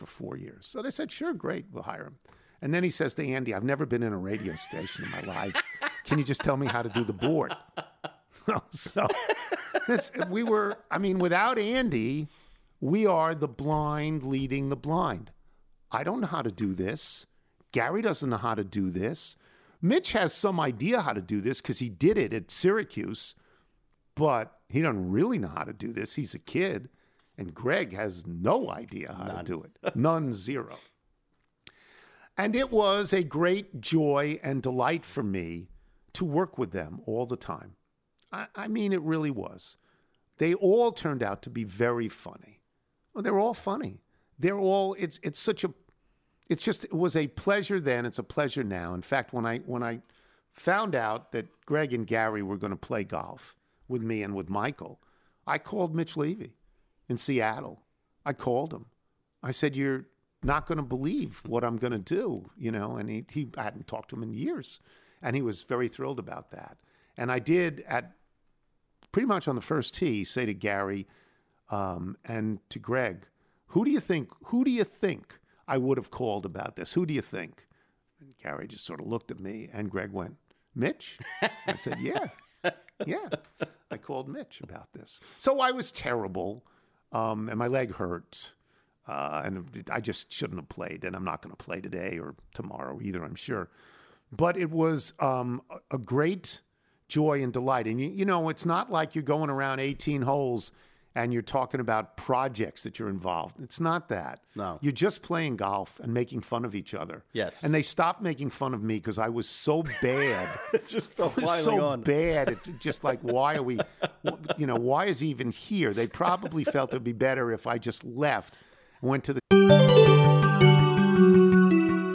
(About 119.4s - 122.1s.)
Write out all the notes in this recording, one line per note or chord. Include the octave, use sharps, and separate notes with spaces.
G3 G4
D3 D5
C5
D3 B4
A4
D3 G4
D3
G3
D3 F#4
D3
G3
F#3
F#3
F#3
E4
F#3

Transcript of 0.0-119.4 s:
for four years. So they said, Sure, great, we'll hire him. And then he says to Andy, I've never been in a radio station in my life. Can you just tell me how to do the board? Oh, so this, we were, I mean, without Andy, we are the blind leading the blind. I don't know how to do this. Gary doesn't know how to do this. Mitch has some idea how to do this because he did it at Syracuse, but he doesn't really know how to do this. He's a kid. And Greg has no idea how None. to do it. None, zero. And it was a great joy and delight for me to work with them all the time. I, I mean, it really was. They all turned out to be very funny. Well, they're all funny. They're all. It's it's such a. It's just it was a pleasure then. It's a pleasure now. In fact, when I when I found out that Greg and Gary were going to play golf with me and with Michael, I called Mitch Levy in Seattle. I called him. I said, "You're not going to believe what I'm going to do," you know. And he, he I hadn't talked to him in years, and he was very thrilled about that. And I did at pretty much on the first tee say to Gary um, and to Greg, "Who do you think? Who do you think I would have called about this? Who do you think?" And Gary just sort of looked at me, and Greg went, "Mitch." I said, "Yeah, yeah." I called Mitch about this. So I was terrible, um, and my leg hurt. Uh, and I just shouldn't have played, and I'm not going to play today or tomorrow either. I'm sure, but it was um, a, great joy and delight. And you, you know, it's not like you're going around 18 holes and you're talking about projects that you're involved. It's not that. No. You're just playing golf and making fun of each other. Yes. And they stopped making fun of me because I was so bad. It just felt so on. bad. It just like, why are we, you know, why is he even here? They probably felt it'd be better if I just left, went to the